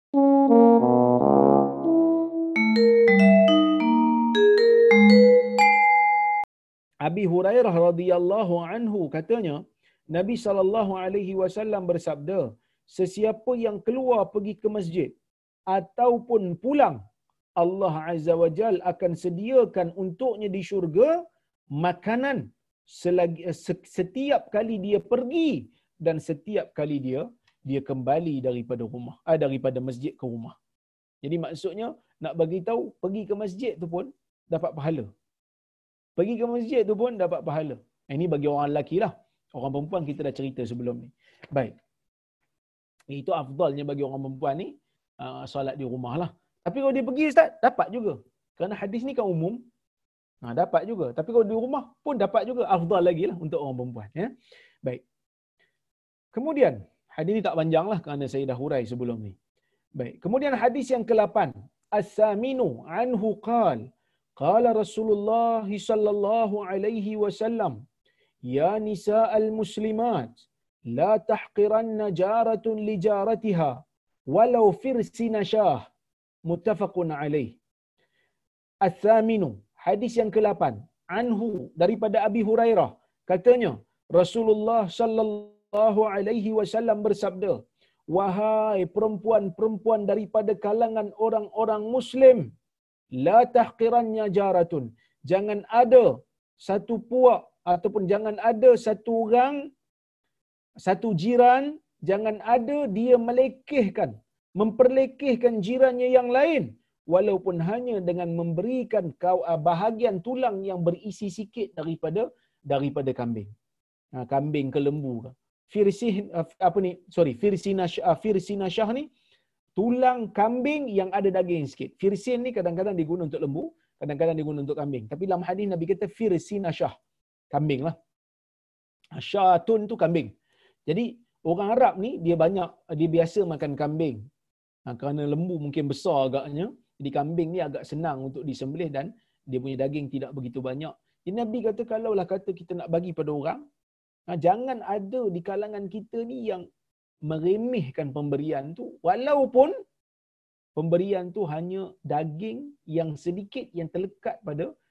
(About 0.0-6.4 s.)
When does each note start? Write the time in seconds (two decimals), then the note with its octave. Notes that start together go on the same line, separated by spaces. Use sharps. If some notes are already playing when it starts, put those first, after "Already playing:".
0.14 C#4
0.49 A#3
0.80 B2
1.19 C#2
1.85 E4
2.56 A3
2.76 A#4
3.08 G3
3.19 E5
3.48 D#4
3.80 A#3
4.35 G#4
4.58 A#4
4.91 G#3
5.10 B4
5.59 G#5 C7